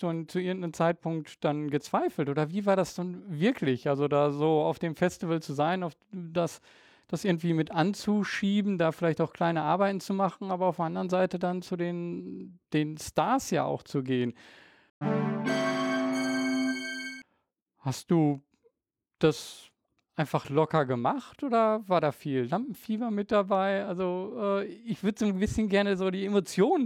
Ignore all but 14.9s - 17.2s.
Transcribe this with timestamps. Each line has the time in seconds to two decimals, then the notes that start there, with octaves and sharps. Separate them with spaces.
15.01 D3 G3 A3
15.46 C4 F#4 E5 C#6 G6
16.12 G6 C#7